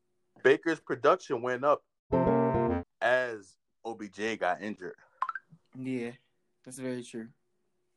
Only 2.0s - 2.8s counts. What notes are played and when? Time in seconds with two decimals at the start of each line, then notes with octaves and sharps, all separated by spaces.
2.12 C3 F3 C4 A4
2.27 A#3 C#4
2.54 A#3 F4
2.68 F2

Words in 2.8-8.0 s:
as OBJ got injured. Yeah, that's very true.